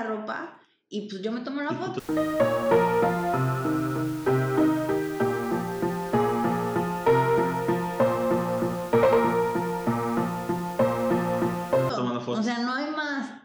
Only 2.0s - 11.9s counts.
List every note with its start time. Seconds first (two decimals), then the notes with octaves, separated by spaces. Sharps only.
2.09 D#3
2.17 D#5
2.40 A#2 C#5
2.71 F3 A#4
3.02 F3 F4
3.33 C3
3.65 D#3
3.96 D#3
4.26 C3 G4
4.57 D#3 D#4
4.89 D#3 G4
5.20 A#2 G4
5.51 F3
5.82 F3
6.13 A#2 G#4
6.44 F3
6.75 F3
7.06 C3 A#4
7.37 F3
7.68 F3
8.00 A#2 C5
8.31 F3
8.62 F3
8.93 A#2 A#4
9.03 C5
9.12 A#4
9.24 F3
9.55 F3
9.87 A#2
10.17 F3
10.49 F3
10.79 A#2 C5
11.10 F3
11.41 F3
11.72 C3 C5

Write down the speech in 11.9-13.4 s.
la foto. O sea, no hay más.